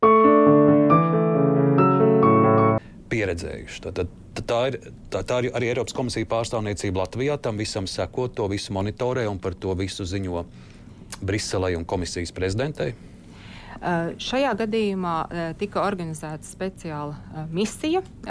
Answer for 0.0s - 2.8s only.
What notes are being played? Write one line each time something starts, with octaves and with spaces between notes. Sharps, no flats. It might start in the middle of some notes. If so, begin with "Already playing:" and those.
A3 C#6
D4
D3
D3
E3 D6
A3
C#3
C#3
F#3 E6
A3
A2 C#6
A2
C#6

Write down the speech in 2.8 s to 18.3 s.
pieredzējuši. Tad, tad, tā, ir, tā, tā ir arī Eiropas komisija pārstāvniecība Latvijā. Tam visam seko, to visu monitorē un par to visu ziņo Briselei un komisijas prezidentei. Eh, šajā gadījumā eh, tika organizēta speciāla eh, misija,